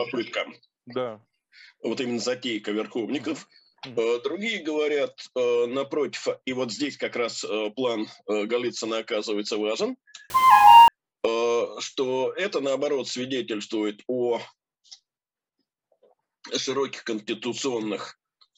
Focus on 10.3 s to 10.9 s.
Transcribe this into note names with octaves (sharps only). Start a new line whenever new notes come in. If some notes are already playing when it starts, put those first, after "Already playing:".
C6
G#5
A#5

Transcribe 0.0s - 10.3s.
попытка. Да. Вот именно затейка верховников. Mm-hmm. Другие говорят э, напротив, и вот здесь как раз э, план Голицына оказывается важен,